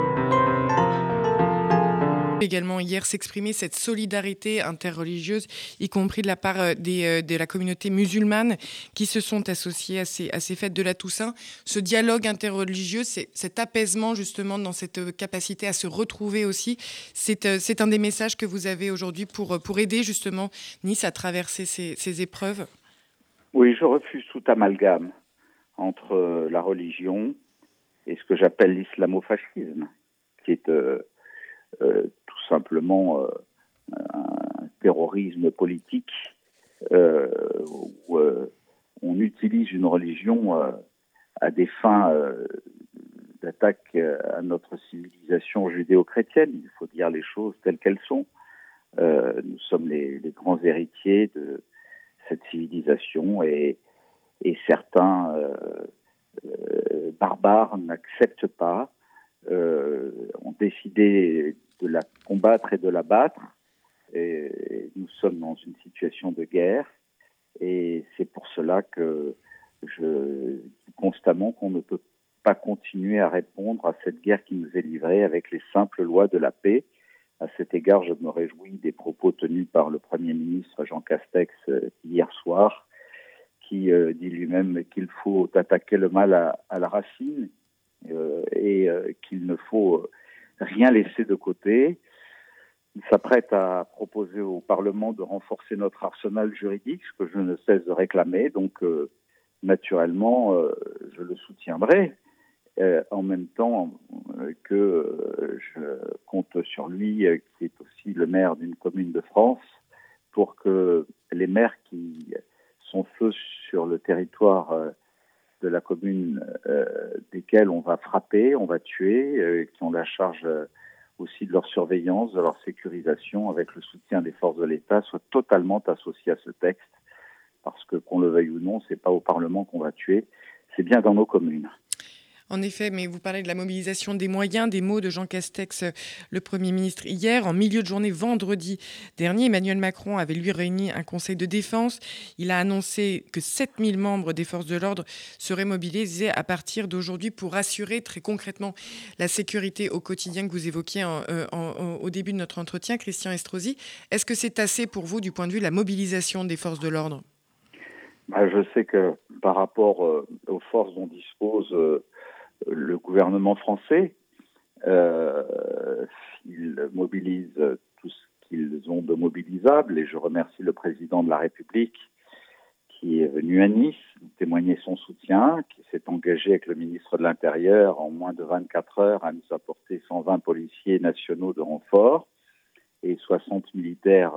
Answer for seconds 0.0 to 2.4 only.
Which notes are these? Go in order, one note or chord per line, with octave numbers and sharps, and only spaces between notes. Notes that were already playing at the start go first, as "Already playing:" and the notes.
Already playing: C3 D#3 F#3 B4 B5
C3
C5 C6
C3
A5
F3 A#4 A#5
A#3
A4 A5
F3
F3 G#4 G#5
D3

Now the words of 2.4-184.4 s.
également hier s'exprimer cette solidarité interreligieuse, y compris de la part euh, euh, de la communauté musulmane qui se sont associés à ces, fêtes de la Toussaint. Ce dialogue interreligieux, cet apaisement justement dans cette euh, capacité à se retrouver aussi, c'est un des messages que vous avez aujourd'hui pour, aider justement Nice à traverser ces épreuves Oui, je refuse tout amalgame entre euh, la religion et ce que j'appelle l'islamo-fascisme, qui est euh, euh, tout simplement un terrorisme politique où on utilise une religion à des fins d'attaque à notre civilisation judéo-chrétienne. Il faut dire les choses telles qu'elles sont. nous sommes les, les, grands héritiers de cette civilisation et certains euh, euh, barbares n'acceptent pas, euh, ont décidé de la combattre et de la battre. Et nous sommes dans une situation de guerre et c'est pour cela que je dis constamment qu'on ne peut pas continuer à répondre à cette guerre qui nous est livrée avec les simples lois de la paix. À cet égard, je me réjouis des propos tenus par le Premier ministre Jean Castex hier soir, qui euh, dit lui-même qu'il faut attaquer le mal à, la racine euh, et euh, qu'il ne faut rien laisser de côté. Il s'apprête à proposer au Parlement de renforcer notre arsenal juridique, ce que je ne cesse de réclamer. Donc, naturellement, je le soutiendrai. En même temps que je compte sur lui, qui est aussi le maire d'une commune de France, pour que les maires qui sont feu sur le territoire euh, de la commune euh, desquels on va frapper, on va tuer, euh, qui ont la charge aussi de leur surveillance, de leur sécurisation, avec le soutien des forces de l'État, soient totalement associés à ce texte, parce que qu'on le veuille ou non, c'est pas au Parlement qu'on va tuer, c'est bien dans nos communes. En effet, mais vous parlez de la mobilisation des moyens, des mots de Jean Castex, le Premier ministre, hier. En milieu de journée, vendredi dernier, Emmanuel Macron avait lui réuni un conseil de défense. Il a annoncé que 7000 membres des forces de l'ordre seraient mobilisés à partir d'aujourd'hui pour assurer très concrètement la sécurité au quotidien que vous évoquiez euh, au début de notre entretien, Christian Estrosi. Est-ce que c'est assez pour vous du point de vue de la mobilisation des forces de l'ordre? Bah, Je sais que par rapport euh, aux forces dont dispose euh, le gouvernement français, euh, ils mobilisent tout ce qu'ils ont de mobilisable et je remercie le président de la République qui est venu à Nice témoigner son soutien, qui s'est engagé avec le ministre de l'Intérieur en moins de 24 heures à nous apporter 120 policiers nationaux de renfort et 60 militaires